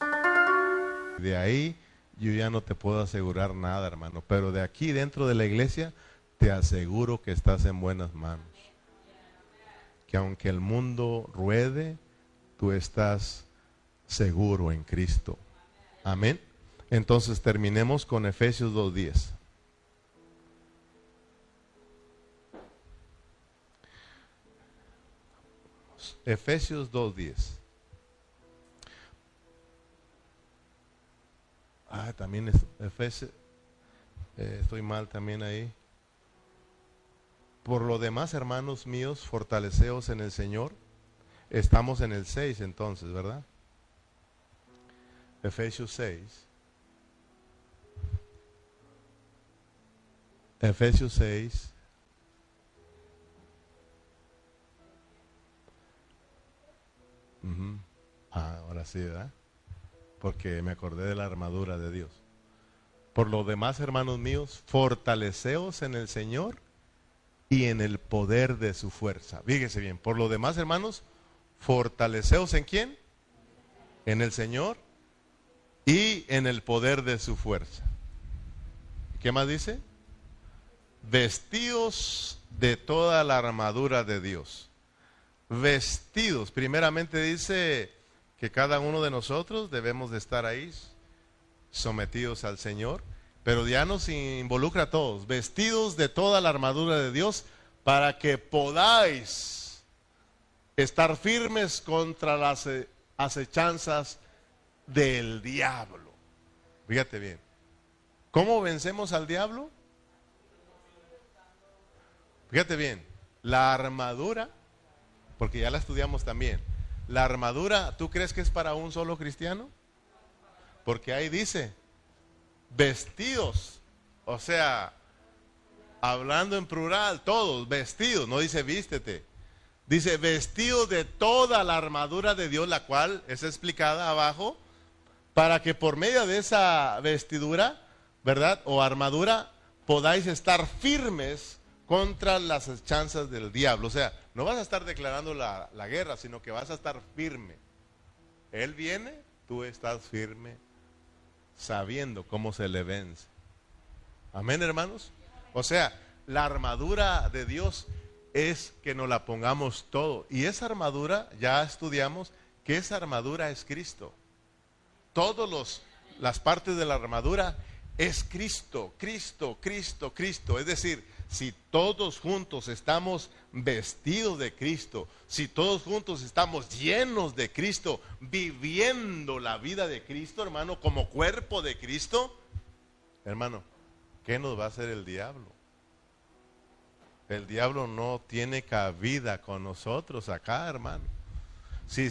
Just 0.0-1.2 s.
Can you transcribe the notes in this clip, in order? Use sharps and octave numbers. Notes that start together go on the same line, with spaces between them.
D4
D4
F4
F5
F#4